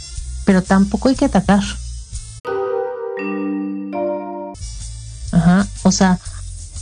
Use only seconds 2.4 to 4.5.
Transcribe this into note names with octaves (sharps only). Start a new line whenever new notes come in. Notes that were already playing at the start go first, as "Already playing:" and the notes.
G4 A#4 B4 D#6 F#6
G3 D4
F4 D5 A#5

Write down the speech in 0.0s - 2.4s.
pero tampoco hay que atacar.